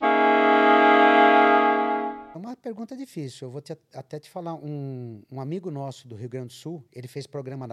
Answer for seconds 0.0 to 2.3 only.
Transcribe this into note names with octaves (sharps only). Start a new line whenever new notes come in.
A#3 C#4 D#4 G#4 E5 F5